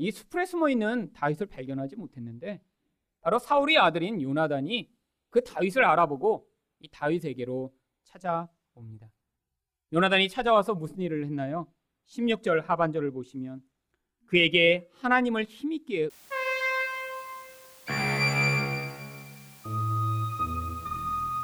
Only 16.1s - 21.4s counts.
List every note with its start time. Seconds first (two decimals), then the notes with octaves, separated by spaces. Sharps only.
16.32 C5
17.90 C#2 D7
19.65 A2 D#6
20.39 E2
20.86 E1 D#6